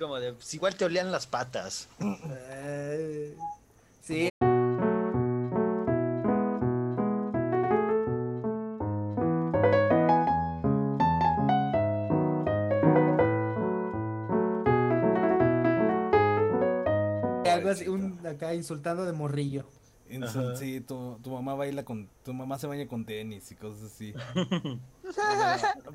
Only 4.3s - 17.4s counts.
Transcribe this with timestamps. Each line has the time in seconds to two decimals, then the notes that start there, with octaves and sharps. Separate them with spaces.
4.41 B2 F#4
4.78 F#3 A3
5.14 B2
5.52 F#3 A3
5.87 B2 E4
6.24 G#3 B3
6.61 B2
6.97 G#3 B3
7.34 B2 E4
7.52 F#4
7.63 F#4
7.70 A3 G#4
7.89 A4
8.07 B2
8.44 A3
8.80 G#2
9.17 E3 B3
9.54 G#2 C#5
9.63 B4
9.73 C#5
9.90 E3 B3 D#5
10.09 G#5
10.27 E2 G#5
10.64 C#3 G#3
11.00 E2 A5
11.21 A5
11.25 G#5
11.37 C#3 G#3
11.49 F#5
11.73 G#2 E5
12.10 D#3 F#3 B3
12.46 G#2 D#5
12.71 C#5
12.83 D#3 F#3 B3
12.96 B4
13.08 C#5
13.19 A2 B4
13.56 F#3 A3
13.93 A2
14.29 F#3 A3
14.66 B2 G#4
14.90 E4
15.02 F#3 A3
15.15 F#4
15.23 E4
15.30 F#4
15.40 B2 E4
15.64 E4
15.77 F#3 A3
15.89 F#4
16.13 G#2 G#4
16.37 A4
16.49 F#3 B3
16.61 C#5
16.86 G#2 D#5
17.23 F#3 B3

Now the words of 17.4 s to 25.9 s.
algo así, un, acá insultando de morrillo. Sí, tu, tu mamá baila con, tu mamá se baña con tenis y cosas así. pero,